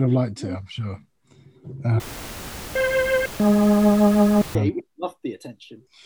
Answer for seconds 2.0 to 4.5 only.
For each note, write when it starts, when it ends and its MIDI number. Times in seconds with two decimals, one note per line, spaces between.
2.75 3.25 72
3.40 4.41 56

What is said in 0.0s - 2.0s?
have liked to, I'm sure. Um,